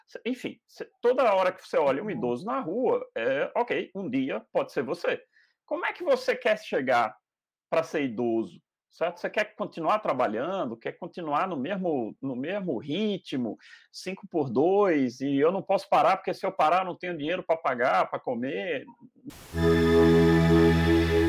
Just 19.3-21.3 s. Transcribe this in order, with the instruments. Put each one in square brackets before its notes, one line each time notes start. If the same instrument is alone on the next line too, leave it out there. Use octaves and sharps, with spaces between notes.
[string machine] E2 E4 G#4 A6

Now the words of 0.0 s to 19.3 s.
enfim, toda hora que você olha um idoso na rua, é ok, um dia pode ser você. Como é que você quer chegar para ser idoso? certo? Você quer continuar trabalhando, quer continuar no mesmo, no mesmo ritmo, 5 por 2, e eu não posso parar, porque se eu parar, não tenho dinheiro para pagar, para comer.